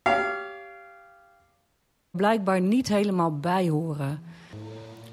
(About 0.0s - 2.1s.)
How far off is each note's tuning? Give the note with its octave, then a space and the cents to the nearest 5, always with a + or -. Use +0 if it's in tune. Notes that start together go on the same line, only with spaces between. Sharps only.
G4 +0 C#5 +30 F5 -15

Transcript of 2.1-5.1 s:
blijkbaar niet helemaal bij horen.